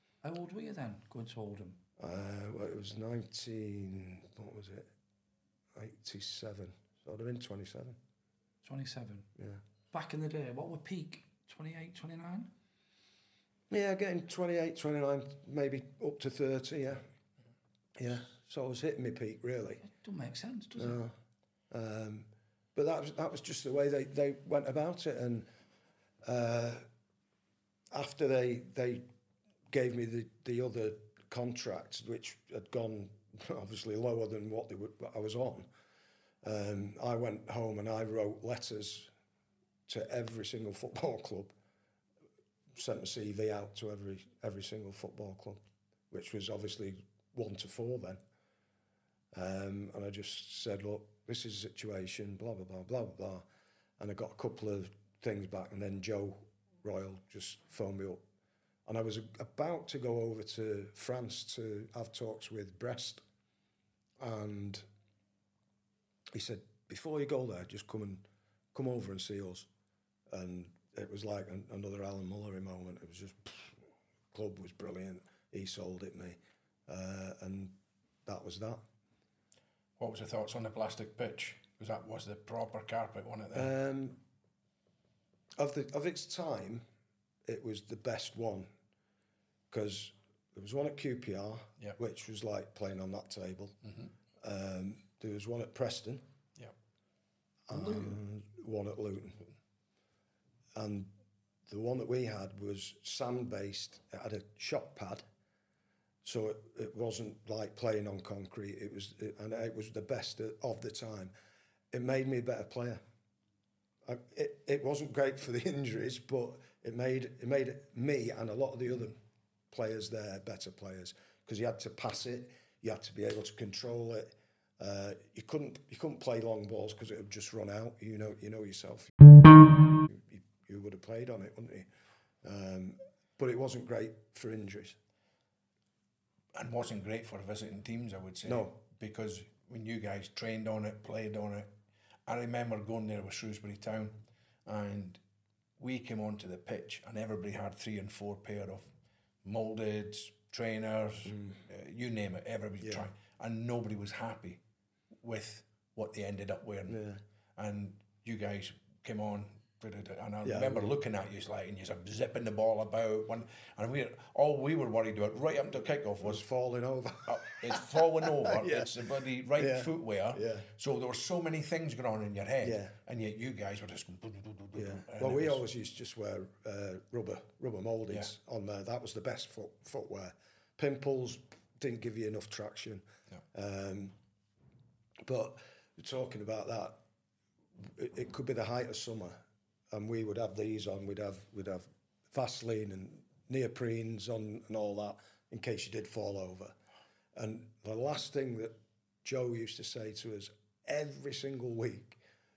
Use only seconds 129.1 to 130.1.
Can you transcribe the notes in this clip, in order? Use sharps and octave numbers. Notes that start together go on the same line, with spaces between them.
D3
D#3